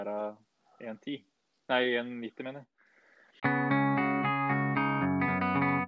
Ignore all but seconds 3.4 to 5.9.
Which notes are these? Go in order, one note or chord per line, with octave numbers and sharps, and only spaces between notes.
C#3 B3
C#2 C#4
C#3 F#4
C#3 G#4
C#2 F#4
C#3 D#4
F#2
B3
F#2
B3
C#3
B3